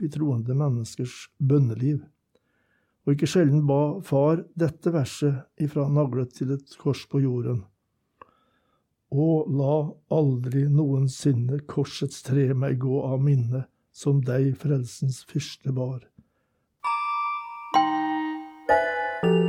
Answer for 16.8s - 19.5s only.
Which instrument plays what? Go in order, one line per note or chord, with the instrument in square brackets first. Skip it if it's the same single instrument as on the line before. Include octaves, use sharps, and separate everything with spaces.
[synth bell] A#5 B5 [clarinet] D6
[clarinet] D#4 [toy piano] G5 C6
[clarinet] B4 [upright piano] C5 E5 G#5 [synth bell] A6
[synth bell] F3 F7 [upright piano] F#4 G4 A4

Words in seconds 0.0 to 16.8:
i troende menneskers bønneliv. Og ikke sjelden ba far dette verset ifra naglet til et kors på jorden. Og la aldri noensinne korsets tre meg gå av minne, som deg frelsens fyrste bar.